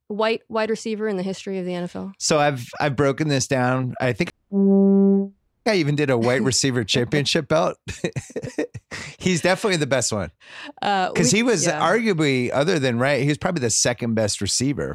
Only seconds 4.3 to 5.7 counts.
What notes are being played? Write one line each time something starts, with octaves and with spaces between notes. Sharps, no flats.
G3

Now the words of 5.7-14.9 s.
I even did a white receiver championship belt. He's definitely the best one Uh, because we- he was yeah. arguably, other than right, he was probably the second best receiver